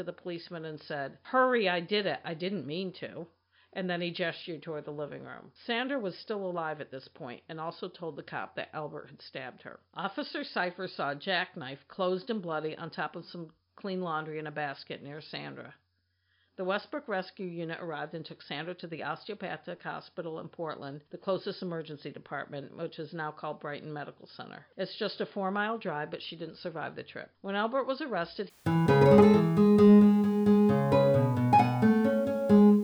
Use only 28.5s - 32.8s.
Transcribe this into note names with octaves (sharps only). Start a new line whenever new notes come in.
E3
C#3 B4
B4
C#5
G#3
G#4
A4
E3
G#3
G#3
G#3
G#3
G#3
C#3
C#4 B4
B2
B2
G#5
B2 F#5
A3
C#4
C#4
G#3